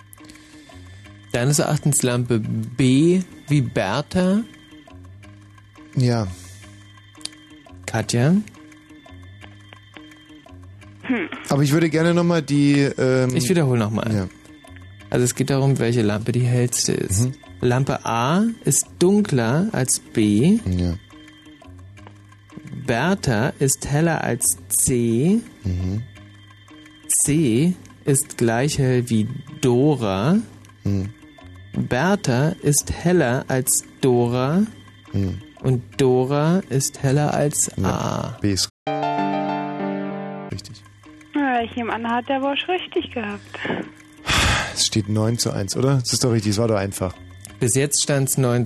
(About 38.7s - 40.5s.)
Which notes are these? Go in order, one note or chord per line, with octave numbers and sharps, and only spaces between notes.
D3 D#5 G5
F5 A5
G3 D4 F5 A5
D#5 G5
D3 F5 A5
G3 D4
D3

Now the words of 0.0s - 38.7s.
Deines Erachtens Lampe B wie Bertha? Ja. Katja? Hm. Aber ich würde gerne nochmal die... Ähm, Ich wiederhole nochmal. Ja. Also es geht darum, welche Lampe die hellste ist. Mhm. Lampe A ist dunkler als B. Ja. Bertha ist heller als C. Mhm. C ist gleich hell wie Dora. Mhm. Bertha ist heller als Dora. Mhm. Und Dora ist heller als A. B ist